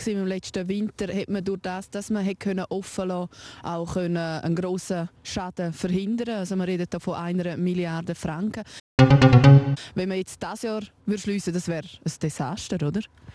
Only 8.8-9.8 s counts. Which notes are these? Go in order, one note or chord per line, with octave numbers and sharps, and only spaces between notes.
C3
C#3
C3
B2
C#3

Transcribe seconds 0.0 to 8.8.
Im letzten Winter hat man durch das, dass man können offen lassen auch können einen grossen Schaden verhindern Also man redet hier von einer Milliarde Franken.